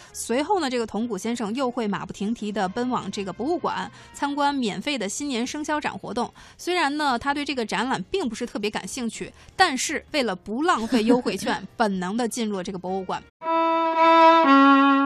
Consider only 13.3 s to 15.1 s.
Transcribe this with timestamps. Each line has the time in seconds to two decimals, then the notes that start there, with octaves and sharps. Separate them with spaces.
13.44 E4
13.96 E4
14.47 C#4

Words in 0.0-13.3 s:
随后呢，这个铜鼓先生又会马不停蹄的奔往这个博物馆参观免费的新年生肖展活动。虽然呢，他对这个展览并不是特别感兴趣，但是为了不浪费优惠券， 本能的进入了这个博物馆。